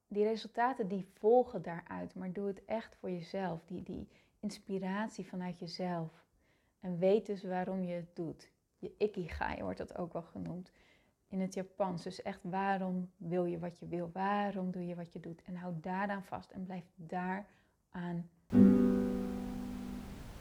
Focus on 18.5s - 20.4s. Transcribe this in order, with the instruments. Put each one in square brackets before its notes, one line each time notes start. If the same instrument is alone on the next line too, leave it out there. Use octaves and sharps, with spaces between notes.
[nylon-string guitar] G3 B3 C#4 F#4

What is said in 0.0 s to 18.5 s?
Die resultaten die volgen daaruit, maar doe het echt voor jezelf. Die, die, inspiratie vanuit jezelf. En weet dus waarom je het doet. Je ikigai wordt dat ook wel genoemd in het Japans. Dus echt waarom wil je wat je wil? Waarom doe je wat je doet? En hou daaraan vast en blijf daaraan